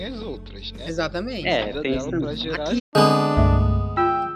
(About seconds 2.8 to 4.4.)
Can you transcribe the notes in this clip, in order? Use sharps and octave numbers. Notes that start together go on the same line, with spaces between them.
D3 G#3 B3 C4 D4
C2 G2 A3 E5
F4 G5 E6